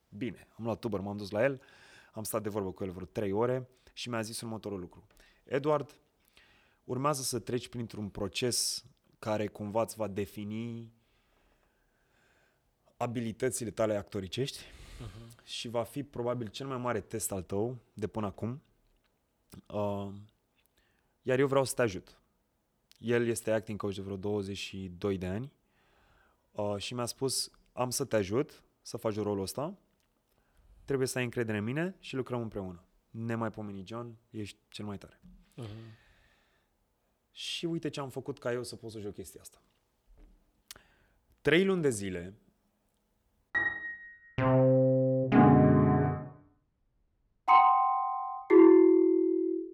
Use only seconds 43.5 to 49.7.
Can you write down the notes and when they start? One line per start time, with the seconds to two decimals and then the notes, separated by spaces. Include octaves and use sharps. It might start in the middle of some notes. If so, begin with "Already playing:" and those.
43.55 A#6
44.38 C3
45.32 F#2 B2 D3 G#3
47.48 F#5 G5 A#5 C6 D#6 C#7
48.50 E4 F#4 G#4 C7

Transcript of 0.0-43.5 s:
Bine, am luat Uber, m-am dus la el, am stat de vorbă cu el vreo trei ore și mi-a zis următorul lucru. Edward, urmează să treci printr-un proces care cumva îți va defini abilitățile tale actoricești uh-huh. și va fi probabil cel mai mare test al tău de până acum. Uh, iar eu vreau să te ajut. El este acting coach de vreo 22 de ani uh, și mi-a spus am să te ajut să faci rolul ăsta, trebuie să ai încredere în mine și lucrăm împreună. Nemaipomeni, John, ești cel mai tare. Uh-huh. Și uite ce am făcut ca eu să pot să joc chestia asta. Trei luni de zile